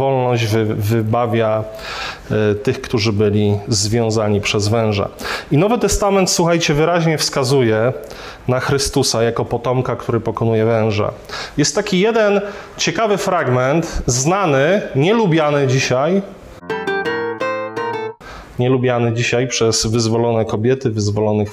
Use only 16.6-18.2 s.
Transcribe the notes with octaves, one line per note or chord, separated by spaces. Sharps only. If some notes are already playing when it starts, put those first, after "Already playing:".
Already playing: F2
G3 A4
G4
A2 A#4
A2 C5
A#2 A#4
A4